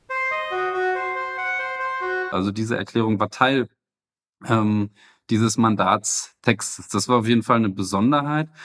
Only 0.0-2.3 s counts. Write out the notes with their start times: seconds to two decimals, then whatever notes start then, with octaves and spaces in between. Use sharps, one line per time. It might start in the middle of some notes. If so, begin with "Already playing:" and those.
0.10 C5
0.31 D#5
0.51 F#4
0.73 F#4
0.95 C5
1.16 C5
1.37 F#5
1.59 C5
1.79 C5
2.01 F#4